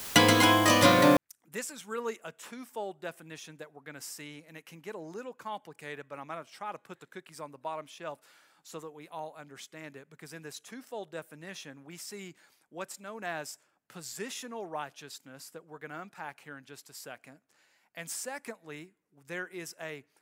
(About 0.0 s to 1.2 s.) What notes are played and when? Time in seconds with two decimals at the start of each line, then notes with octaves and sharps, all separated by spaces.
0.16 G#2 A#3 B3 G#5 B5
0.28 B3 E4 F5
0.40 E4 F#5 G#5 C6
0.66 B3 D5 D#5
0.81 C3 F#3 D#4 F4
1.02 D3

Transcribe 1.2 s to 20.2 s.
this is really a twofold definition that we're going to see, and it can get a little complicated, but I'm going to try to put the cookies on the bottom shelf so that we all understand it. Because in this twofold definition, we see what's known as positional righteousness that we're going to unpack here in just a second. And secondly, there is a